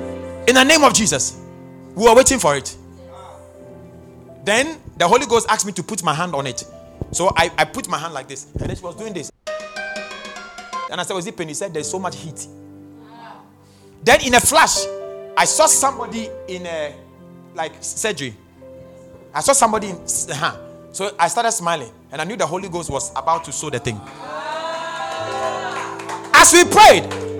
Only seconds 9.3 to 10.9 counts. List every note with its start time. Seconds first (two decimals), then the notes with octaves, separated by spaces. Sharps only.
9.47 D#5
9.60 D#5
9.76 G5
9.96 D#5
10.11 C#5
10.25 C#5
10.36 F5
10.58 F5
10.73 C5